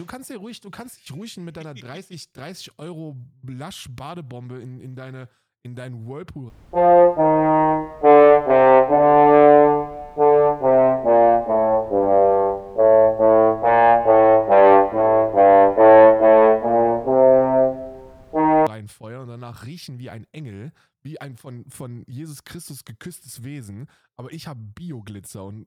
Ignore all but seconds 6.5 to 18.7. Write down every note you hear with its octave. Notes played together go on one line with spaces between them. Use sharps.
F3
D#3
D3
C3
D3
D3
C3
A#2
A2
G2
A2
A2
A#2
A2
G2
A2
G2
A2
A2
A#2
C3
D#3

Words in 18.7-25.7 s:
reinfeuern und danach riechen wie ein Engel. Wie ein von, von Jesus Christus geküsstes Wesen, aber ich habe Bioglitzer und